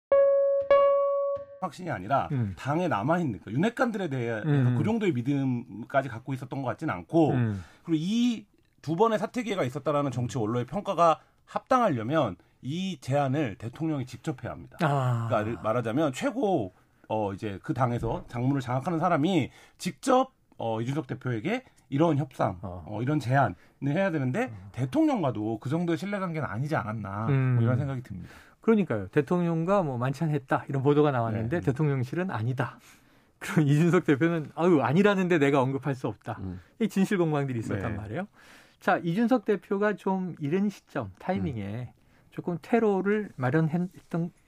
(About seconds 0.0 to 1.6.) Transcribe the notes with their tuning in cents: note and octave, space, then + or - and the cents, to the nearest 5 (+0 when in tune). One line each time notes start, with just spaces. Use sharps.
C#5 +5
C#5 +20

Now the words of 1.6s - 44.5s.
확신이 아니라 음. 당에 남아 있는 그 윤핵관들에 대해서 음. 그 정도의 믿음까지 갖고 있었던 것 같지는 않고 음. 그리고 이 두 번의 사퇴 기회가 있었다라는 정치 원로의 평가가 합당하려면 이 제안을 대통령이 직접 해야 합니다. 아. 그러니까 말하자면 최고 어 이제 그 당에서 장문을 장악하는 사람이 직접 어 이준석 대표에게 이런 협상, 어. 어, 이런 제안을 해야 되는데 어. 대통령과도 그 정도의 신뢰관계는 아니지 않았나 음. 뭐 이런 생각이 듭니다. 그러니까요. 대통령과 뭐 만찬했다 이런 보도가 나왔는데 네. 대통령실은 아니다. 그럼 이준석 대표는 아유 아니라는데 내가 언급할 수 없다. 음. 이 진실 공방들이 있었단 네. 말이에요. 자 이준석 대표가 좀 이른 시점 타이밍에 음. 조금 테러를 마련했던